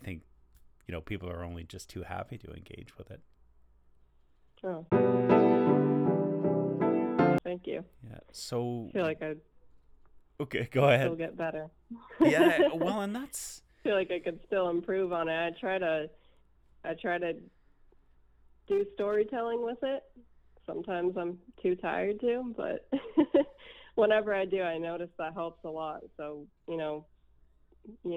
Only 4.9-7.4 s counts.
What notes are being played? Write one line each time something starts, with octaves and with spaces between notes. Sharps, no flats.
B2 G3 B3
G3 B3 E4 A4
D3 G3 B3
E3 G3 D4
C3 E3 G3 D4
G3 B3 E4 A4
D3 F3 C4 F4 A4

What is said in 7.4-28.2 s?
thank you. Yeah. So I feel like I'd okay. Go ahead. Still get better. yeah. Well, and that's feel like I could still improve on it. I try to, I try to do storytelling with it. Sometimes I'm too tired to, but whenever I do, I notice that helps a lot. So you know, you